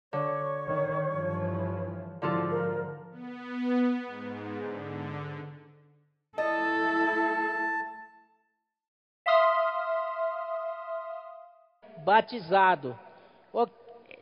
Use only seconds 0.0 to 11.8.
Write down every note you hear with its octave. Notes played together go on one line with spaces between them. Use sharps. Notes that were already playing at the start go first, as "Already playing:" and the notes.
D3 C#5
D#3
G2 E3 F3
G#2 D3 F3 E4 F4 A4
A#4
B3
G#2
D3
A3 E4 A4 D#5 A5
E5 F5 C6 D#6 F6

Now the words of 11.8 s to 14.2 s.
batizado. O,